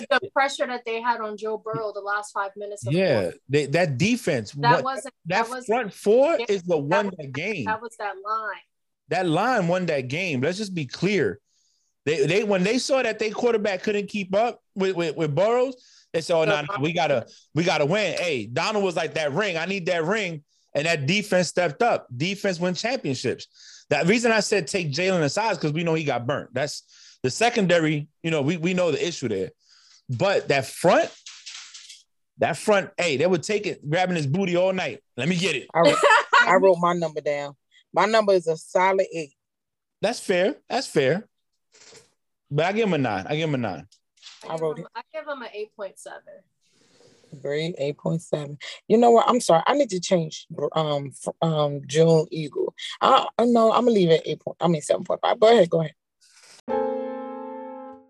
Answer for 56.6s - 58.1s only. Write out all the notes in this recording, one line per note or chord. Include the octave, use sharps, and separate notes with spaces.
A#3 C4 A4 C5 G#5